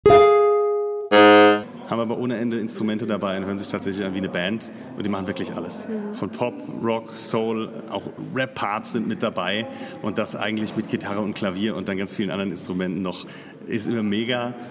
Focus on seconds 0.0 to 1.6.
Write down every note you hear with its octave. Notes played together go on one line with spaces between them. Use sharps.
G#4 F5
G#2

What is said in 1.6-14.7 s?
haben aber ohne Ende Instrumente dabei und hören sich tatsächlich an wie eine Band und die machen wirklich alles. Von Pop, Rock, Soul, auch Rap-Parts sind mit dabei und das eigentlich mit Gitarre und Klavier und dann ganz vielen anderen Instrumenten noch. Ist immer mega